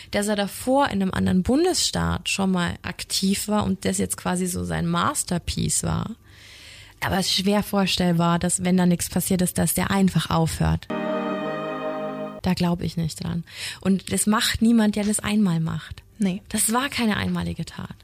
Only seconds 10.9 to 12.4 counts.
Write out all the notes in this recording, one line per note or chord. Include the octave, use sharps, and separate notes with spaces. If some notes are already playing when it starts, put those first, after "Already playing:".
Already playing: D#3 G3 A#3 D4 D#5
D#3 G#3 C4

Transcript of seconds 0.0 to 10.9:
dass er davor in einem anderen Bundesstaat schon mal aktiv war und das jetzt quasi so sein Masterpiece war aber es ist schwer vorstellbar, dass wenn da nichts passiert ist, dass der einfach aufhört.